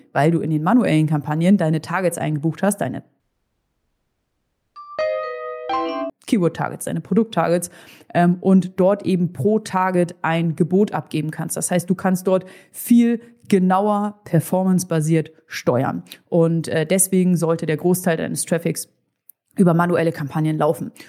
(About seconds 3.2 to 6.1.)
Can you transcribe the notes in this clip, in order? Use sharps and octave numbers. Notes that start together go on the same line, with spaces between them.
D6
C5 D#5 D#6
B4
E4 B4 E5 G5 C6
C#4 D4 E5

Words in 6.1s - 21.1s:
Keyword-Targets, deine Produkt-Targets ähm, und dort eben pro Target ein Gebot abgeben kannst. Das heißt, du kannst dort viel genauer performancebasiert steuern. Und äh, deswegen sollte der Großteil deines Traffics über manuelle Kampagnen laufen.